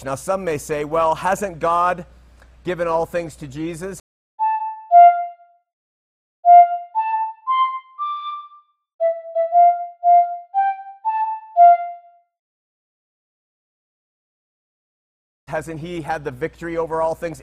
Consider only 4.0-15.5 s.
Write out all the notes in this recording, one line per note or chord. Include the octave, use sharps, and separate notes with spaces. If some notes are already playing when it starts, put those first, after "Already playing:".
A5
F5
F5
A5
C6
D6
E5
E5
F5
F5
G5
A5
F5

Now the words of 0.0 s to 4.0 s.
Now, some may say, well, hasn't God given all things to Jesus?